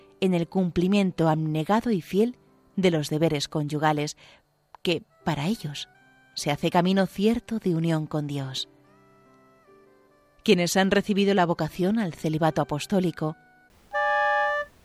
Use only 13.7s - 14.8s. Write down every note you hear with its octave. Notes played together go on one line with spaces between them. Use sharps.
D5 G#5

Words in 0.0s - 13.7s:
en el cumplimiento abnegado y fiel de los deberes conyugales, que para ellos se hace camino cierto de unión con Dios. Quienes han recibido la vocación al celibato apostólico